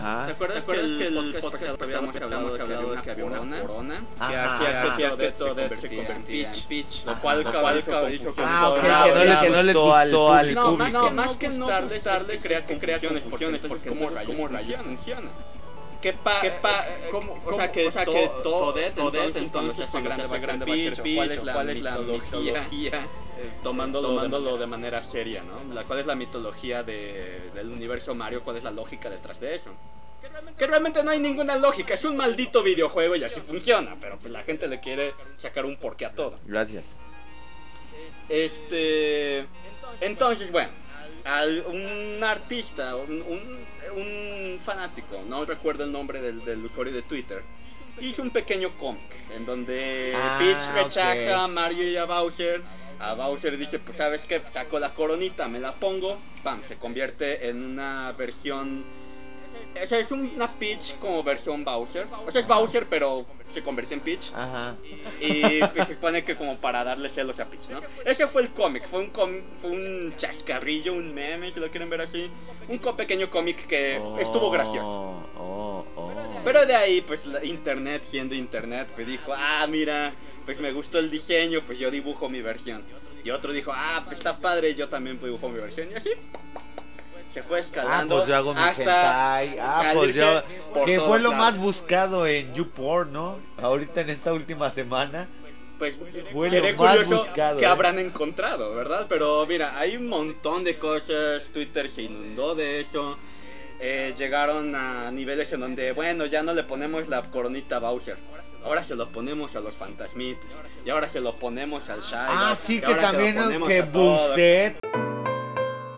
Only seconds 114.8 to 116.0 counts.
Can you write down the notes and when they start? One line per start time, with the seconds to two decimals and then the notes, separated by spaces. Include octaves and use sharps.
114.83 A4
114.94 B2 A3 D4 B4
115.26 C5
115.57 C5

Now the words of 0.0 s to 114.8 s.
¿Te acuerdas que el podcast pasado habíamos hablado que había una corona que hacía Ajá. Que Toadette se convertía en Peach? Lo cual Lo cual cual hizo Ah, que no le- gustó al público. no, más que no que crea, que crea confusiones, porque como rayos, funciona. ¿Qué pa, qué pa, cómo, o sea que, o sea que Toadette, entonces cuando se hace grande va a ser Peach, ¿cuál es la, cuál es la mitología, eh, tomándolo, tomándolo de manera seria, ¿no? La, ¿Cuál es la mitología de, del universo Mario? ¿Cuál es la lógica detrás de eso? Que realmente no hay ninguna lógica, es un maldito videojuego y así funciona, pero pues la gente le quiere sacar un porqué a todo. Gracias. Este. Entonces, bueno, al- un artista, un, un- un fanático, no recuerdo el nombre del, del usuario de Twitter, hizo un pequeño cómic en donde Ah, Peach rechaza ok. a Mario y a Bowser. A Bowser dice, pues sabes qué, saco la coronita, me la pongo, pam, se convierte en una versión... O sea, es una Peach como versión Bowser. O sea, es Bowser, pero se convierte en Peach. Ajá. Y pues, se supone que como para darle celos a Peach, ¿no? Ese fue el cómic, fue un cómic, fue un chascarrillo, un meme, si lo quieren ver así. Un pequeño cómic que estuvo gracioso. Oh, oh, oh. Pero de ahí, pues la internet, siendo internet, pues dijo, ah, mira, pues me gustó el diseño, pues yo dibujo mi versión. Y otro dijo, ah, pues está padre, yo también dibujo mi versión. Y así se fue Ah, escalando pues yo hago mi hasta hentai. Ah, pues yo. Que fue lo lados. más buscado en YouPorn, ¿no? Ahorita en esta última semana. pues Fue seré lo más curioso buscado, que ¿eh? habrán encontrado, ¿verdad? Pero mira, hay un montón de cosas, Twitter se inundó de eso, eh, llegaron a niveles en donde, bueno, ya no le ponemos la coronita a Bowser. Ahora se lo ponemos a los fantasmitas. Y ahora se lo ponemos al Shy. Ah, sí, que también, que Buset.